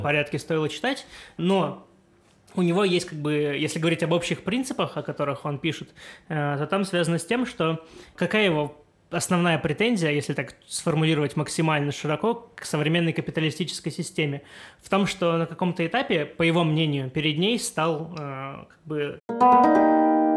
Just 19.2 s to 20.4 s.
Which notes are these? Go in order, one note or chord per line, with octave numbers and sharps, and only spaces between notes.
A#3
B3
A#3
D#4
G4